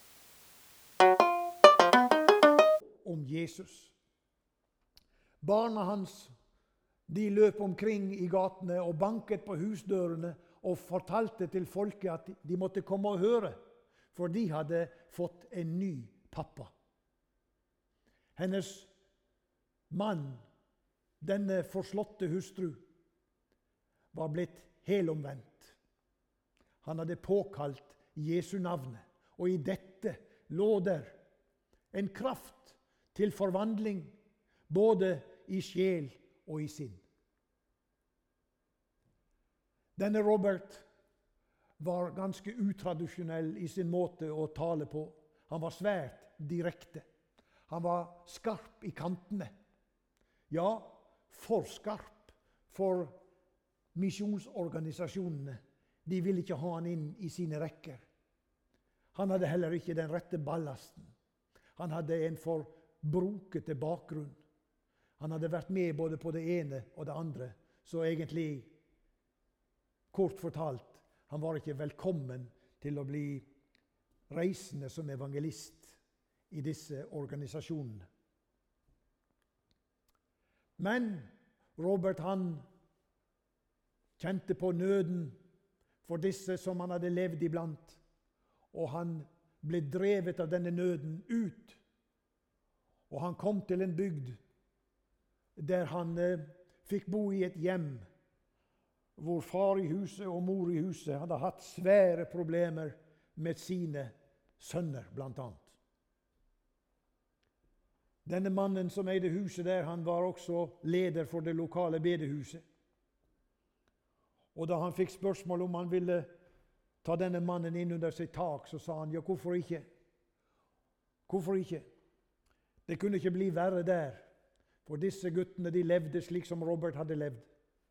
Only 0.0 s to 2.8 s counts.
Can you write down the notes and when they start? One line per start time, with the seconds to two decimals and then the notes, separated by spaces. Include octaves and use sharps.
1.00 F#3
1.20 F4
1.64 D5
1.79 F3
1.93 B3
2.11 D#4
2.28 G#4
2.43 D4
2.59 D#5